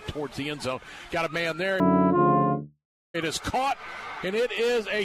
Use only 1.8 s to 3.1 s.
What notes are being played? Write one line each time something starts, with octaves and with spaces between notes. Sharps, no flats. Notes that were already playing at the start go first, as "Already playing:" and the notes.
Already playing: F#2 D3 F#3 E4
D2 C#3 F3 F4